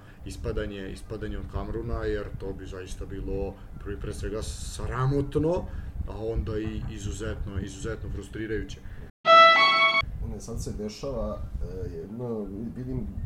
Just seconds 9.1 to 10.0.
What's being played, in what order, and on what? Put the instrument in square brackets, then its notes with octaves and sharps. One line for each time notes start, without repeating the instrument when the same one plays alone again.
[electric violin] E5
C#6